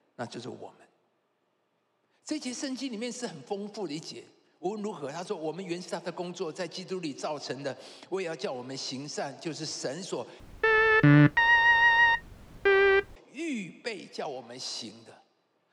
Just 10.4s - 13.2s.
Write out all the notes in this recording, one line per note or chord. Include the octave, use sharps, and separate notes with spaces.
A4
D3
A#5
G4